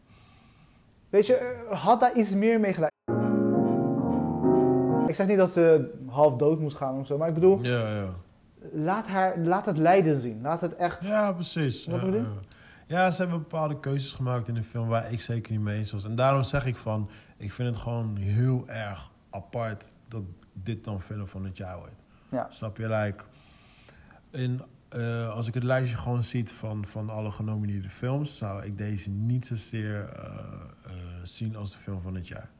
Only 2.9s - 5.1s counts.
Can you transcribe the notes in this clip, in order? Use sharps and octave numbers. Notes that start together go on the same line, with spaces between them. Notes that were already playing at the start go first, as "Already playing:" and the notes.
A#2 G#3 C#4
C3 D#3 A#3 C#4 F4
F2 D#3 A#3
C3 F#3 C4 D#4 F#4
D#3 A#3